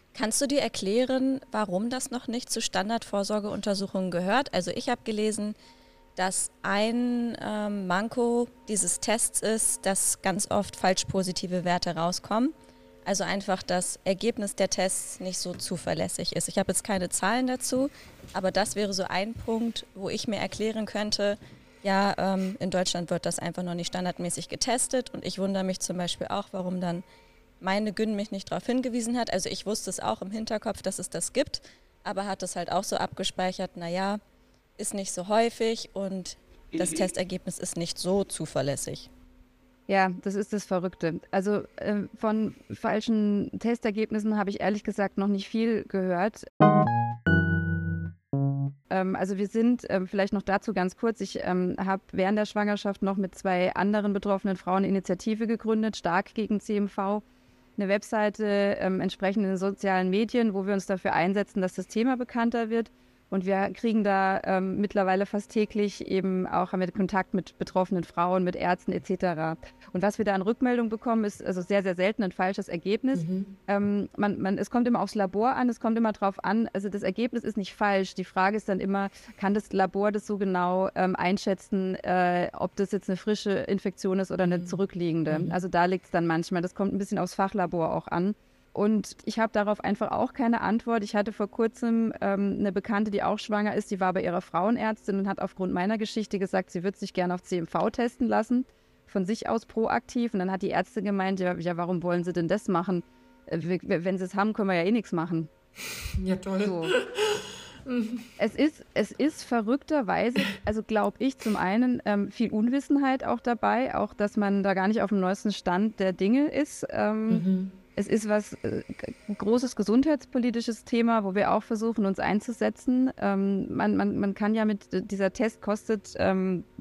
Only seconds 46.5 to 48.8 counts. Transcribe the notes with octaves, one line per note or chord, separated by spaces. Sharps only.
D#3 G3 G#3 D#5 F#5 C6
A#2 G#5
F#2 E3 F#6
C#3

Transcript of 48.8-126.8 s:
Ähm, also wir sind, äh, vielleicht noch dazu ganz kurz, ich ähm, habe während der Schwangerschaft noch mit zwei anderen betroffenen Frauen eine Initiative gegründet, stark gegen CMV. Eine Webseite ähm, entsprechend in den sozialen Medien, wo wir uns dafür einsetzen, dass das Thema bekannter wird. Und wir kriegen da ähm, mittlerweile fast täglich eben auch haben wir Kontakt mit betroffenen Frauen, mit Ärzten etc. Und was wir da an Rückmeldung bekommen, ist also sehr, sehr selten ein falsches Ergebnis. Mhm. Ähm, man, man, es kommt immer aufs Labor an, es kommt immer drauf an, also das Ergebnis ist nicht falsch. Die Frage ist dann immer, kann das Labor das so genau ähm, einschätzen, äh, ob das jetzt eine frische Infektion ist oder eine mhm. zurückliegende. Mhm. Also da liegt es dann manchmal. Das kommt ein bisschen aufs Fachlabor auch an. Und ich habe darauf einfach auch keine Antwort. Ich hatte vor kurzem ähm, eine Bekannte, die auch schwanger ist, die war bei ihrer Frauenärztin und hat aufgrund meiner Geschichte gesagt, sie würde sich gerne auf CMV testen lassen, von sich aus proaktiv. Und dann hat die Ärztin gemeint, ja, ja warum wollen sie denn das machen? Äh, wenn sie es haben, können wir ja eh nichts machen. Ja, toll. So. es ist, es ist verrückterweise, also glaube ich, zum einen ähm, viel Unwissenheit auch dabei, auch dass man da gar nicht auf dem neuesten Stand der Dinge ist. Ähm, mhm es ist was äh, großes gesundheitspolitisches Thema, wo wir auch versuchen, uns einzusetzen. Ähm, man, man, man kann ja mit dieser Test kostet ähm,